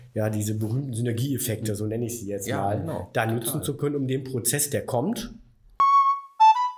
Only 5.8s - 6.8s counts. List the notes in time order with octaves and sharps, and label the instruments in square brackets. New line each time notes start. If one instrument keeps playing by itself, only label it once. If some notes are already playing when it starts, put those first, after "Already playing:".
Already playing: [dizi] C#6
A5
B5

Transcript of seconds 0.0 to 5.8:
ja, diese berühmten Synergieeffekte, so nenne ich sie jetzt Ja, mal, genau. da nutzen zu können, um den Prozess, der kommt,